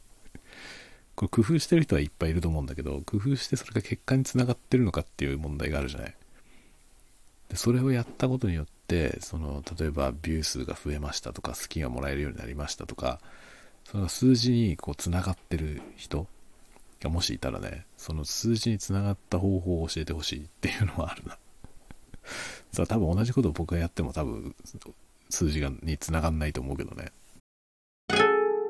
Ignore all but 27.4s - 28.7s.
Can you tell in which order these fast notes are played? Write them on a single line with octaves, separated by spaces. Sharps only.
F#5 G#4 G#5 A4